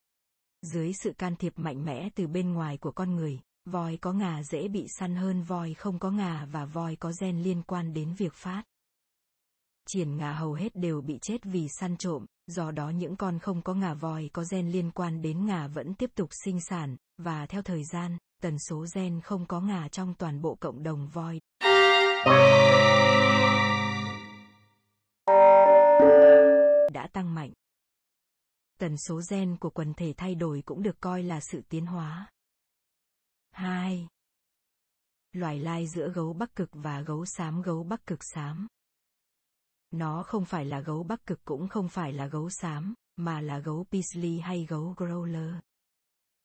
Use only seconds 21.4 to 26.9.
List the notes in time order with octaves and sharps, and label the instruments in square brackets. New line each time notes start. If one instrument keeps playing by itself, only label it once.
[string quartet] G4 F5 A#5
[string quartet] G#2 [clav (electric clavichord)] C3 C#5 [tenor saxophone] D#5 [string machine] A#5 D6 B6
[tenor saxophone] C4
[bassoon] G3 [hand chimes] A#5
[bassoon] D4
[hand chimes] C#4 A4
D5